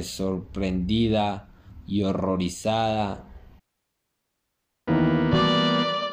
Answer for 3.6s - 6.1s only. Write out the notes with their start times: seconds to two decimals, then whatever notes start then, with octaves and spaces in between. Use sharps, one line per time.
4.88 D#2 E3 A#3 B3 D#4
5.33 E3 G3 A3 F#4 D5 D6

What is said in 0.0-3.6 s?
sorprendida y horrorizada,